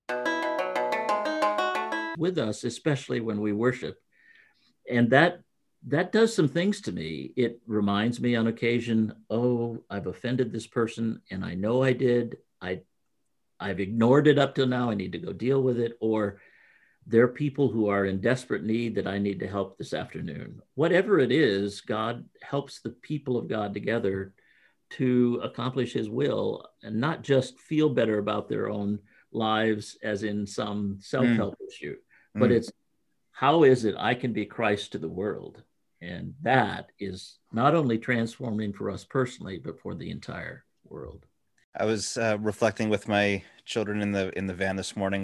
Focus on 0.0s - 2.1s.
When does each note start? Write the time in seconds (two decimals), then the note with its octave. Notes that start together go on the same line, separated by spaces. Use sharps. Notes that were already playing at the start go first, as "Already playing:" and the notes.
0.09 B2
0.26 E4
0.42 B2
0.59 F#3
0.76 B2
0.92 A3
1.09 G#3
1.25 D#4
1.42 G#3
1.58 F#4
1.75 A3
1.92 E4